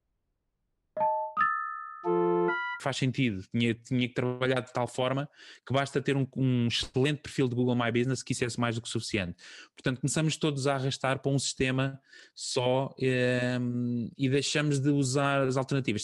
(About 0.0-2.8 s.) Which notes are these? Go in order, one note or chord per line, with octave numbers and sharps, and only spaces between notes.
D#5 A5
D#6 E6 A6
F3 F4 A4
B5 F6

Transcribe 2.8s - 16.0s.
faz sentido. Tinha, tinha que trabalhar de tal forma que basta ter um, um excelente perfil de Google My Business que isso é mais do que suficiente. Portanto, começamos todos a arrastar para um sistema só ehm, e deixamos de usar as alternativas.